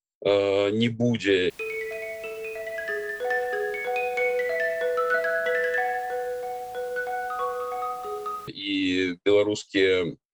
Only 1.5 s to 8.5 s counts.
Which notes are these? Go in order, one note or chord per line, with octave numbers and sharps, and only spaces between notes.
A4 D#7
C#7
B6
E5 D#7
C#7
A4 E7
D#7
E5
B6
G#6
G#4 A6
A6
B4 F#5
A6
G#4 G#6
C#7
B4 F#5
D#7
B4 C#7
B6
E5
A6
B4
E6
E5 F#6
G#6
B4 B6
A6
G#6
F#5 A6
B4
F#5
B4
F#6
F#5
D#6
B4 C#6
D#6
F#5
D#6
G#4 D#6
D#6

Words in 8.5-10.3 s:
і беларускія